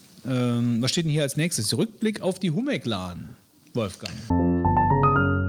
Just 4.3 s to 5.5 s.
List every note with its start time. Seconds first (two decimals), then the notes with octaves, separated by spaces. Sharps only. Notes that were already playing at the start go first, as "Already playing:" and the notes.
Already playing: F2 A5
4.39 F3
4.64 G1 A5
4.77 A5
4.90 C#3 A#5
5.03 D#6
5.15 F#2 F6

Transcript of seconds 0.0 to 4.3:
Ähm, was steht denn hier als nächstes? Rückblick auf die Humeclan, Wolfgang.